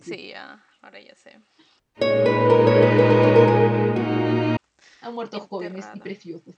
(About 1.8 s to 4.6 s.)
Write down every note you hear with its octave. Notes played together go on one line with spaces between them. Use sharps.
A#2 G#3 D#4 C#5
B4
A#4
C#5
B4
B4
A#4
C#5
A#4
G#4
A#2 A#3 D#4 F#4